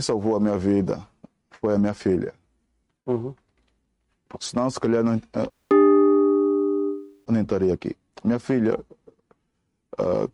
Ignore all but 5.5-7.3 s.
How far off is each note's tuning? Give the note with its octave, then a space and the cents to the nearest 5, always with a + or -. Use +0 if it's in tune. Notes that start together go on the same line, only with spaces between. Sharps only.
D4 +20 G4 +25 D#6 +0